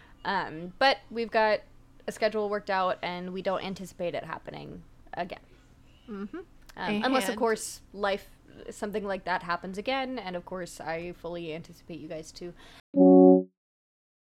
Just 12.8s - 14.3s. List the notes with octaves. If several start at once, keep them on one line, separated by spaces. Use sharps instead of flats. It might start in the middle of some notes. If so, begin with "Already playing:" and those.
F#3 C#4 F#4